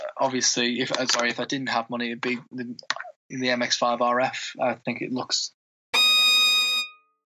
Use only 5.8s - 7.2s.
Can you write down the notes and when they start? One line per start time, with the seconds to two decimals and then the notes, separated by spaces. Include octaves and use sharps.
5.94 D#6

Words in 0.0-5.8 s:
obviously, if uh, sorry, if I didn't have money, it'd be the, the MX-5 RF. I think it looks,